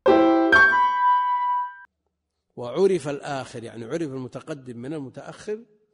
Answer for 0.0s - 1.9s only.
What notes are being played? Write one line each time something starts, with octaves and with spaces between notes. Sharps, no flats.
E4 G4 C5
C#6 G6
B5